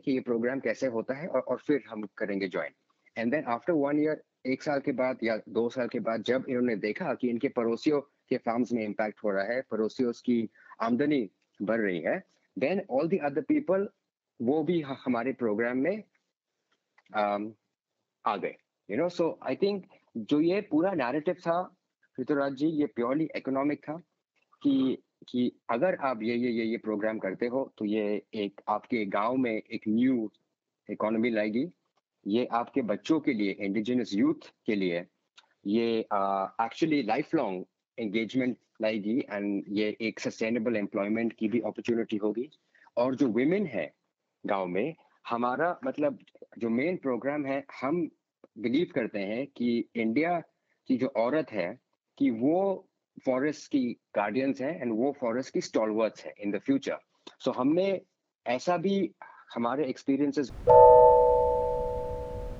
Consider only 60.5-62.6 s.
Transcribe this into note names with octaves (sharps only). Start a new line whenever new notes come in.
B4 C#5 D#5 A5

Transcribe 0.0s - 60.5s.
कि ये प्रोग्राम कैसे होता है और, और फिर हम करेंगे join and then after one year एक साल के बाद या दो साल के बाद जब इन्होंने देखा कि इनके पड़ोसियों के फार्म्स में इम्पैक्ट हो रहा है पड़ोसियों की आमदनी बढ़ रही है then all the other people वो भी हमारे प्रोग्राम में um, आ गए. You know so I think जो ये पूरा नैरेटिव था ऋतुराज जी ये प्योरली इकोनॉमिक था कि कि अगर आप ये ये ये ये प्रोग्राम करते हो तो ये एक आपके गाँव में एक न्यू इकोनॉमी लाएगी। ये आपके बच्चों के लिए इंडिजिनस यूथ के लिए, ये एक्चुअली लाइफ लॉन्ग एंगेजमेंट लाएगी एंड ये एक सस्टेनेबल एम्प्लॉयमेंट की भी अपॉर्चुनिटी होगी। और जो वेमेन है गाँव में, हमारा मतलब जो मेन प्रोग्राम है, हम बिलीव करते हैं कि इंडिया की जो औरत है, कि वो फॉरेस्ट की गार्डियंस हैं एंड वो फॉरेस्ट की स्टॉलवर्ड्स है इन द फ्यूचर सो हमने ऐसा भी हमारे एक्सपीरियंसेस